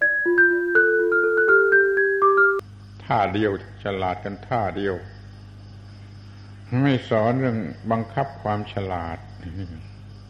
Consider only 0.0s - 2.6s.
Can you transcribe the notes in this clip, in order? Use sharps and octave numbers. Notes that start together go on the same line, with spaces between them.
D5 G#6
F4
G6
F4
A4 F#6
F4
F6
A4
F#6
G4 F6
G4 G6
G4 G#6
G4 D6
F6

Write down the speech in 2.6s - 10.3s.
ท่าเดียวฉลาดกันท่าเดียวไม่สอนเรื่องบังคับความฉลาด